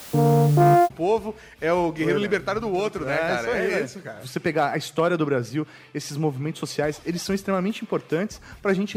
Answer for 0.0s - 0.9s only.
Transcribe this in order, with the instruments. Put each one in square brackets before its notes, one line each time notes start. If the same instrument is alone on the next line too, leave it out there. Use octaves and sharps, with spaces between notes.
[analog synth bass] D3 [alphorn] A#3
[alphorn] F4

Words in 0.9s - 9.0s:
povo é o guerreiro libertário do outro, né, cara? isso aí, é isso, cara. Você pegar a história do Brasil, esses movimentos sociais, eles são extremamente importantes pra gente